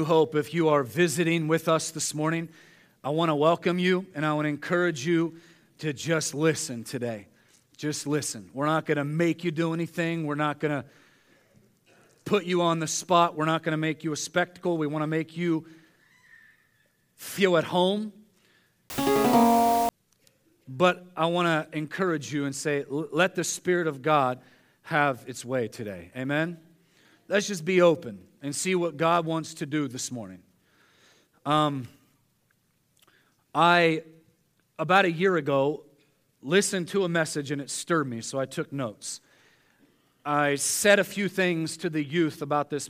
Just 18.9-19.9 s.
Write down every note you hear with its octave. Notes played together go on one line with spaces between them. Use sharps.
C#4
G#4
A3
B3
A#3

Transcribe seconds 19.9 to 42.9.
But I want to encourage you and say, let the Spirit of God have its way today. Amen? Let's just be open and see what God wants to do this morning. Um, I, about a year ago, listened to a message and it stirred me, so I took notes. I said a few things to the youth about this